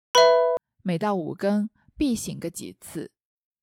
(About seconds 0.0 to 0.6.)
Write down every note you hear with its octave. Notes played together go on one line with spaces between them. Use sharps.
B4 E5 B5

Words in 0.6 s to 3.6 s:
每到五更必醒个几次。